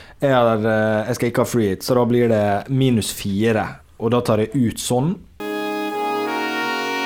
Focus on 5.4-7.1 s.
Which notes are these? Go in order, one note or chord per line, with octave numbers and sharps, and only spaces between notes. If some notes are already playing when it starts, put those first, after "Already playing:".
Already playing: C#3 G#3 D#4 G#4
C#3 A#3 D#4 G#4
F#4 A#4
C#3 A#3 C#4